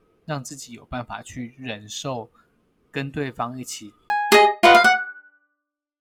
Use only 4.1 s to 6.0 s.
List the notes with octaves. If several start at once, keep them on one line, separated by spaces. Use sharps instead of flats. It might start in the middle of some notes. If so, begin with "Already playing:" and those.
Already playing: G#5
G#4 D#5
F4 B4 D#5 F#5
F5
F#5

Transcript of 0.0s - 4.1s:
让自己有办法去忍受跟对方一起